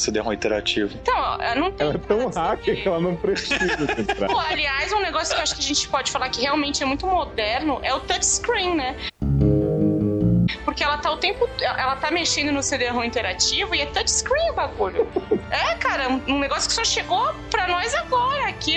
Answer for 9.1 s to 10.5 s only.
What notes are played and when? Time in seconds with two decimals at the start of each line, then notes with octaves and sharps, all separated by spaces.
9.22 C#2
9.41 G#2
9.62 D#3
9.81 G#2
10.01 G#2
10.21 A#1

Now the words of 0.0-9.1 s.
CD-ROM interativo? Então, não tem. Ela é tão hacker que ela não precisa entrar. Pô, aliás, um negócio que eu acho que a gente pode falar que realmente é muito moderno é o touchscreen, né?